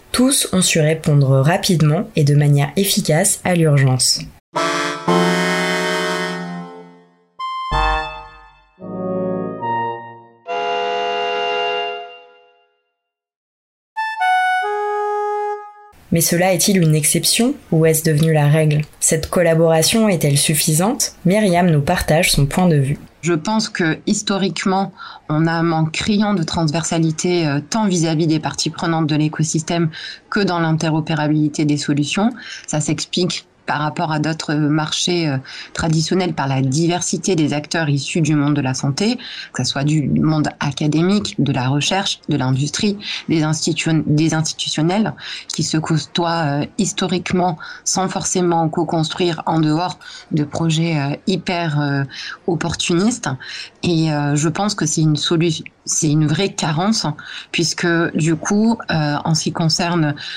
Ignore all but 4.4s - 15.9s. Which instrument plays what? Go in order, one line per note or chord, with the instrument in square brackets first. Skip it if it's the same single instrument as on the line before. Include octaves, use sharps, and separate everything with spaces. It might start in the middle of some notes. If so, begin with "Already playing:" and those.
[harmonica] D3 E3 F3 [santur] E5 B5
[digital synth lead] F3 [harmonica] F#3 D#4 [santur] C4 A4
[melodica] C6
[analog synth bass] G1 [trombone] D#3 [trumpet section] A5
[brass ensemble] A1 F#3 C#5 D#5
A#2 A#5
[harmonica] G#4 B4 F5
[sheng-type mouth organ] A5
F#5
G#4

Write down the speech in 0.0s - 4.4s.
tous ont su répondre rapidement et de manière efficace à l'urgence.